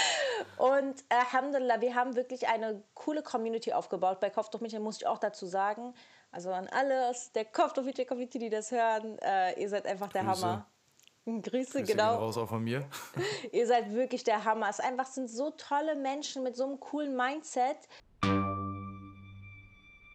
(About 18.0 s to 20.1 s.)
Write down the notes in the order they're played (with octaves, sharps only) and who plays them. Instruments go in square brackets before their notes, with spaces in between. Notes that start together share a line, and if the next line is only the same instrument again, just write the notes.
[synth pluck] G2 [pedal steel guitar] D6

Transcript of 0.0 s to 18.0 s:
und äh, Alhamdulillah, wir haben wirklich eine coole Community aufgebaut. Bei Kopftuchmädchen muss ich auch dazu sagen, also an alle aus der Kopftuchmädchen-Community, die das hören, äh, ihr seid einfach der Grüße. Hammer. Grüße, Grüße genau. raus auch von mir. Ihr seid wirklich der Hammer. Es einfach sind so tolle Menschen mit so einem coolen Mindset,